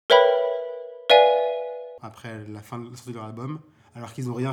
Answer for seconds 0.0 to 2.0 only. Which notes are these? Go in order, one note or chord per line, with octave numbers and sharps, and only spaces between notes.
A#4 B4 C#5 E5 G5 B5
B4 D5 E5 F5 G#5 D#7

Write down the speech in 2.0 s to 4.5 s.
après la fin de la sortie de leur album, alors qu'ils n'ont rien